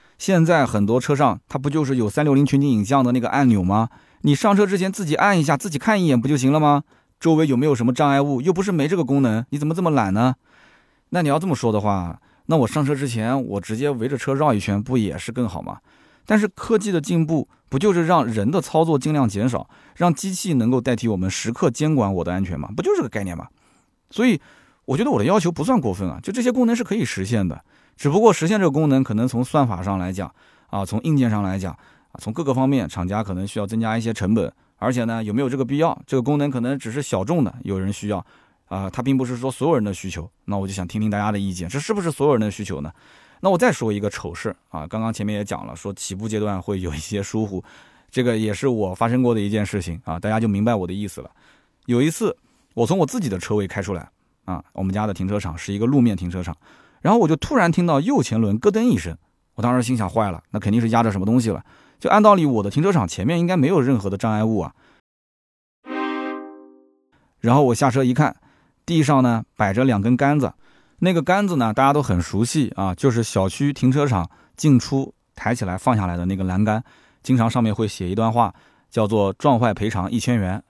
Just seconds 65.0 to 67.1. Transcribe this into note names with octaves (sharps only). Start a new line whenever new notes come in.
C4 D#4 G4 C5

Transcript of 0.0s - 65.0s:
现在很多车上它不就是有三六零全景影像的那个按钮吗？你上车之前自己按一下，自己看一眼不就行了吗？周围有没有什么障碍物？又不是没这个功能，你怎么这么懒呢？那你要这么说的话，那我上车之前我直接围着车绕一圈，不也是更好吗？但是科技的进步不就是让人的操作尽量减少，让机器能够代替我们时刻监管我的安全吗？不就是个概念吗？所以我觉得我的要求不算过分啊，就这些功能是可以实现的，只不过实现这个功能可能从算法上来讲啊，从硬件上来讲啊，从各个方面厂家可能需要增加一些成本，而且呢有没有这个必要？这个功能可能只是小众的有人需要。啊，它并不是说所有人的需求，那我就想听听大家的意见，这是不是所有人的需求呢？那我再说一个丑事啊，刚刚前面也讲了，说起步阶段会有一些疏忽，这个也是我发生过的一件事情啊，大家就明白我的意思了。有一次，我从我自己的车位开出来啊，我们家的停车场是一个路面停车场，然后我就突然听到右前轮咯噔一声，我当时心想坏了，那肯定是压着什么东西了。就按道理我的停车场前面应该没有任何的障碍物啊，